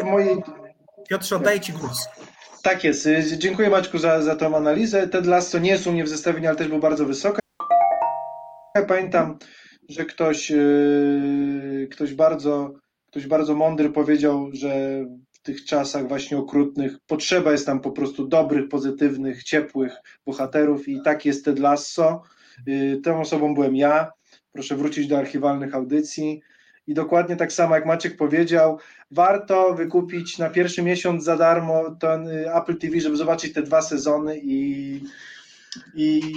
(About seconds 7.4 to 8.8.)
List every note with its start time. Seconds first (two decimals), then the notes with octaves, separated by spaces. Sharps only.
7.60 D6
7.71 F5
7.81 G5
7.91 E5
8.02 A#5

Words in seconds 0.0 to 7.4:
Mojej... Piotrze, oddaję Ci głos. Tak jest. Dziękuję Maćku za, za tą analizę. Ted Lasso nie jest u mnie w zestawieniu, ale też był bardzo wysoki.